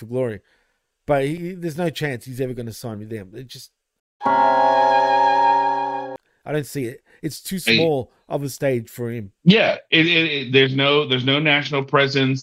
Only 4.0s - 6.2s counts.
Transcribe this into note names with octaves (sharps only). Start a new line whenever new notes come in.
C3 C#4 G#5 A#5 B5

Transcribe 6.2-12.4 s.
I don't see it. It's too small of a stage for him. Yeah, it, it, it, there's no there's no national presence.